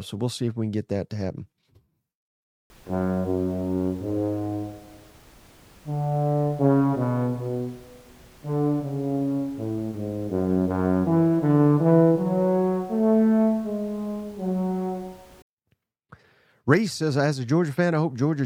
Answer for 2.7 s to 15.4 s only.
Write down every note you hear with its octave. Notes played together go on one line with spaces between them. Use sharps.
F#2
F#2
G#2
D3
C#3
B2
B2
D3
C#3
A2
G#2
F#2
F#2
E3
D3
E3
F#3
A3
G#3
F#3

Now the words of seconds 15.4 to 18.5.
Reese says, as a Georgia fan, I hope Georgia